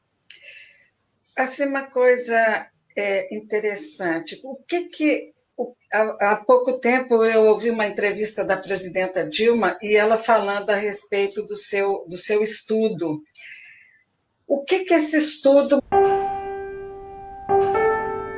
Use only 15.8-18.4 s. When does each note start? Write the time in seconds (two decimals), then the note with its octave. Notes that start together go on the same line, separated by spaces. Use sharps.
15.92 G4
17.49 G4
17.74 A4